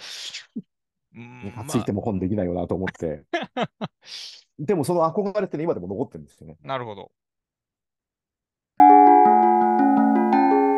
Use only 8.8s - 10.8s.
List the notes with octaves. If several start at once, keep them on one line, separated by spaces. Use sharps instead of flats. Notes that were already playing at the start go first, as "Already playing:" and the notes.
Already playing: D4 F#5 G#5
G#4
F4
A3
F4
A3
C#4
A3
F4
C#4 G5 A5
G#4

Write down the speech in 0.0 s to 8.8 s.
うん気がついても本できないよなと思って。でもその憧れってね今でも残ってるんですよね。なるほど。